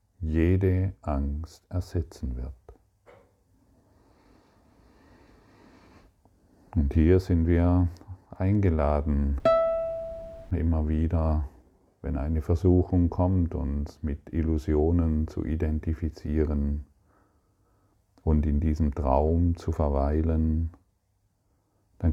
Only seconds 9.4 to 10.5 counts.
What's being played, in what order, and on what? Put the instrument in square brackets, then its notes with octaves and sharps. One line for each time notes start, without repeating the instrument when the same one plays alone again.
[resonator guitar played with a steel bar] E5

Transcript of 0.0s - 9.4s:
jede Angst ersetzen wird. Und hier sind wir eingeladen,